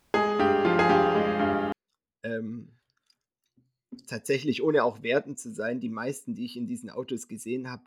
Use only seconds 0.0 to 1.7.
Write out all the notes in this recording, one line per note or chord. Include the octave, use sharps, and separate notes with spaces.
G#3 G#4
G2 G4
F3 F4
G#4
G2 G4
G#3
G2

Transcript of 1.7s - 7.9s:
Ähm, tatsächlich, ohne auch wertend zu sein, die meisten, die ich in diesen Autos gesehen habe,